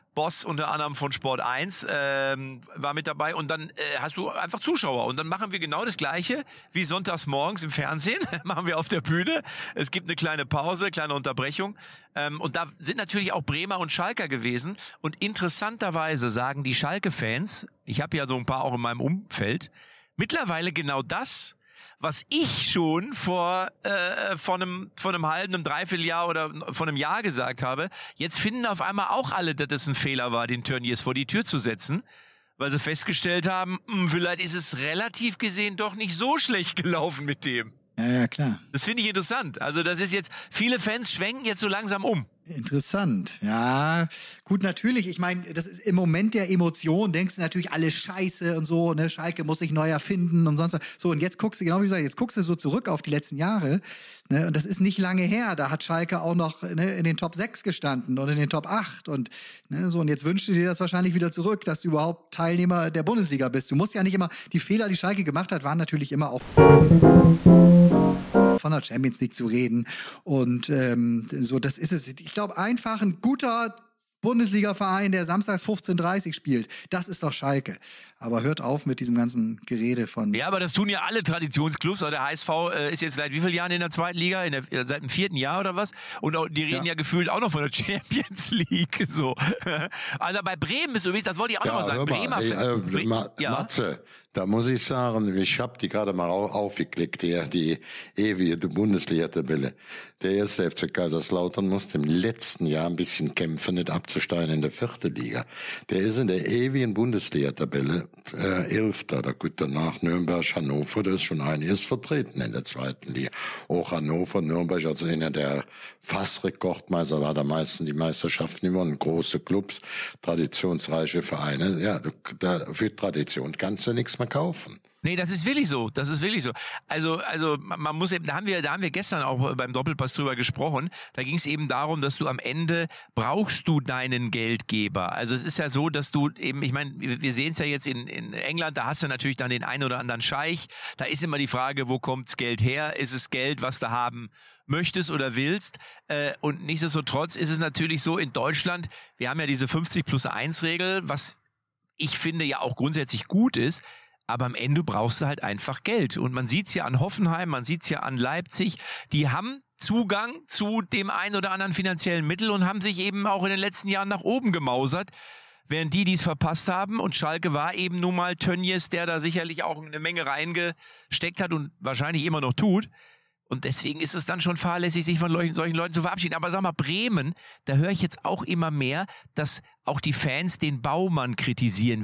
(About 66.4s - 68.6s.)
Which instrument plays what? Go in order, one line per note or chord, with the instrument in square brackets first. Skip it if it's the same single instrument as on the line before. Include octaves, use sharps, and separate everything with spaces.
[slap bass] D#3 [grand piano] A3 C#4 F#4 A#4
[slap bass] D3
D#3
E3
[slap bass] D#3 [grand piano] E3 G#3 C4 F4
[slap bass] F3
E3
[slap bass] F3 [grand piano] G#3 C4 E4
[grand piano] C#3 F#3 A#3 D#4
G3 C4 F4 A#4 C#5